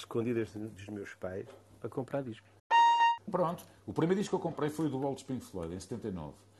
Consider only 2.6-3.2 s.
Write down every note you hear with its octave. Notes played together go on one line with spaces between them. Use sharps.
A#5